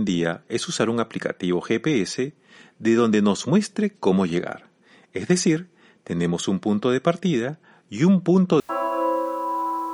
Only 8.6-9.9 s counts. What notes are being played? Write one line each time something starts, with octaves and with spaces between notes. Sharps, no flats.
C4 E4 B4 C#5